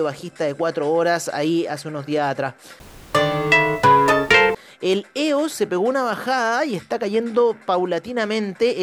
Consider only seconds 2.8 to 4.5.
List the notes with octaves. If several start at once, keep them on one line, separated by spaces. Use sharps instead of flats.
D3 D#3 D5
C#3 E5
C#3 B4
A4 D#5 A5
F4 A4 A#4 C5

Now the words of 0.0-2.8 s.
bajista de 4 horas ahí hace unos días atrás.